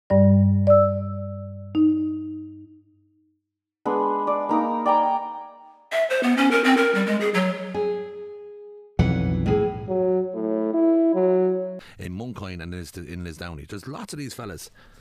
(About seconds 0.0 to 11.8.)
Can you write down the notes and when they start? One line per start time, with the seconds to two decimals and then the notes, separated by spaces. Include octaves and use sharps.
0.10 G2 G3 D5
0.67 D5 E6
1.75 D#4
3.86 G#3 B3 D4
4.27 D5
4.49 A#3 D#4 A#4
4.86 D5 G5 G#5 A#5
5.92 E5
6.10 C5
6.23 B3
6.37 C#4
6.51 A#4
6.64 C4
6.77 A#4
6.95 G3
7.06 G#3
7.21 G#4
7.34 F#3
7.74 G#4
8.99 B1 F2 E3 F#5
9.46 A2 G#4
9.89 F#3
10.34 A2
10.74 E4
11.14 F#3